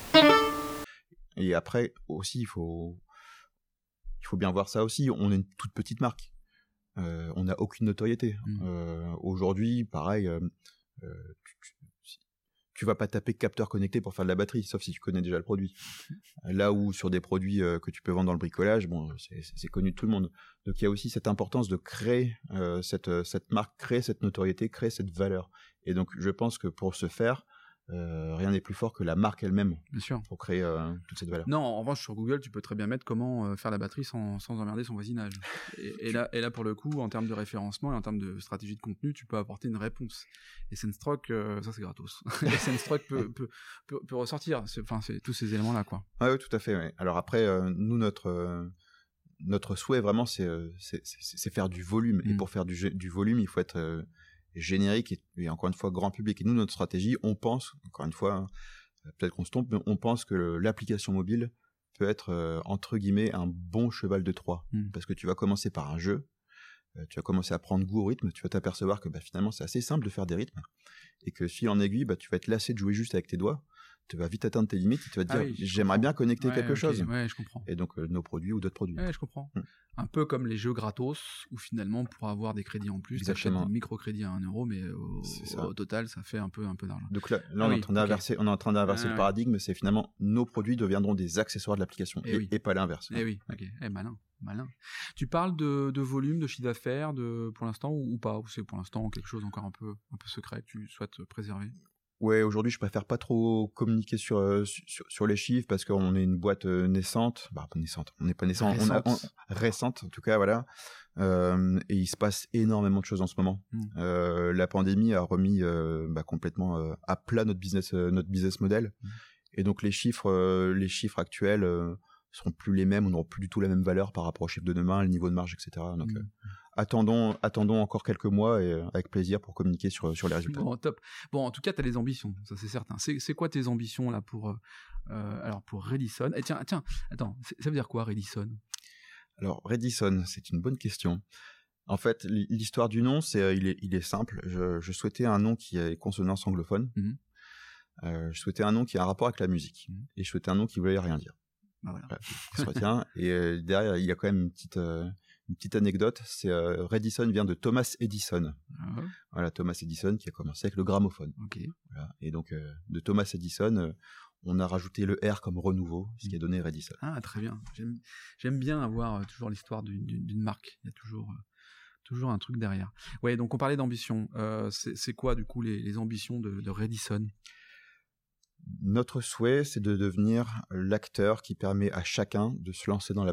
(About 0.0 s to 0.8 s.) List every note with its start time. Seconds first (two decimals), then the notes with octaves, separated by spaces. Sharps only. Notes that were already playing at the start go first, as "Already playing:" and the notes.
0.14 D#4
0.22 D4
0.29 A4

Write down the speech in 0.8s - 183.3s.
Et après aussi, il faut, il faut bien voir ça aussi. On est une toute petite marque. Euh, on n'a aucune notoriété. Mm. Euh, Aujourd'hui, pareil, euh, tu, tu- si- tu vas pas taper capteur connecté pour faire de la batterie, sauf si tu connais déjà le produit. Là où sur des produits euh, que tu peux vendre dans le bricolage, bon, c'est- connu de tout le monde. Donc il y a aussi cette importance de créer euh, cette euh, cette marque, créer cette notoriété, créer cette valeur. Et donc je pense que pour ce faire, euh, rien n'est plus fort que la marque elle-même pour créer euh, toute cette valeur. Non, en revanche, sur Google, tu peux très bien mettre comment euh, faire la batterie sans, sans emmerder son voisinage. Et, et là, et là, pour le coup, en termes de référencement et en termes de stratégie de contenu, tu peux apporter une réponse. Et Senstroke, euh, ça c'est gratos. et Senstroke peut, peut, peut, peut ressortir. Enfin, c'est tous ces éléments-là, quoi. Ah oui, tout à fait. ouais. Alors après, euh, nous notre euh, notre souhait vraiment, c'est euh, c'est faire du volume. Et Mm. pour faire du, du volume, il faut être euh, générique et, et encore une fois grand public. Et nous, notre stratégie, on pense, encore une fois, hein, peut-être qu'on se trompe, mais on pense que l'application mobile peut être euh, entre guillemets un bon cheval de Troie, Mm. parce que tu vas commencer par un jeu. euh, Tu vas commencer à prendre goût au rythme, tu vas t'apercevoir que bah, finalement c'est assez simple de faire des rythmes, et que si en aiguille, bah, tu vas être lassé de jouer juste avec tes doigts, tu vas vite atteindre tes limites, et tu vas te Ah dire oui, j'aimerais bien connecter Ouais, quelque chose Ouais, je comprends. et donc euh, nos produits ou d'autres produits. Ouais, je comprends. Mm. Un peu comme les jeux gratos, où finalement, pour avoir des crédits en plus, t'achètes Exactement. des microcrédits à 1 euro, mais au, total, ça fait un peu, un peu d'argent. Donc là, là Ah on, est en train d'inverser, on est en train d'inverser Ah le paradigme, c'est finalement nos produits deviendront des accessoires de l'application Eh et, oui. et pas l'inverse. Eh oui, ok. Eh, malin. Malin. Tu parles de, de volume, de chiffre d'affaires, de pour l'instant ou, ou pas? Ou c'est pour l'instant quelque chose encore un peu un peu secret que tu souhaites préserver? Ouais, aujourd'hui, je préfère pas trop communiquer sur euh, sur, sur les chiffres parce qu'on est une boîte euh, naissante, bah pas naissante, on n'est pas naissant, on a, Récente. on- récente en tout cas, voilà. Euh, et il se passe énormément de choses en ce moment. Mm. Euh, la pandémie a remis euh, bah, complètement euh, à plat notre business euh, notre business model. Mm. Et donc les chiffres euh, les chiffres actuels euh, seront plus les mêmes, on n'aura plus du tout la même valeur par rapport aux chiffres de demain, le niveau de marge, etc. Donc euh, attendons attendons encore quelques mois et euh, avec plaisir pour communiquer sur sur les résultats. Bon, top. Bon, en tout cas, t'as des ambitions, ça c'est certain. C'est quoi tes ambitions là pour euh, alors pour Redison? Et tiens, tiens, attends, ça veut dire quoi Redison? Alors, Redison, c'est une bonne question. En fait, l'histoire du nom, c'est, il est, il est simple. Je, je souhaitais un nom qui ait consonance anglophone. Je souhaitais un nom qui ait un rapport avec la musique. Mhm. Et je souhaitais un nom qui voulait rien dire. Bah voilà. Voilà, qui se retient. Et euh, derrière, il y a quand même une petite, euh, une petite anecdote. C'est euh, Redison vient de Thomas Edison. Ah, Voilà, Thomas Edison qui a commencé avec le gramophone. ok. Voilà. Et donc, euh, de Thomas Edison, euh, on a rajouté le R comme renouveau, ce qui a donné Redison. Ah, très bien. J'aime j'aime bien avoir toujours l'histoire d'une- marque. Il y a toujours toujours un truc derrière. Ouais, donc on parlait d'ambition. C'est c'est quoi du coup les, les ambitions de, de Redison? Notre souhait, c'est de devenir l'acteur qui permet à chacun de se lancer dans la